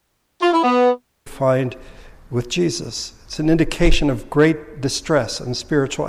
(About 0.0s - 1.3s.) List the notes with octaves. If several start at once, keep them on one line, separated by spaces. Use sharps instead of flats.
F4
E4
B3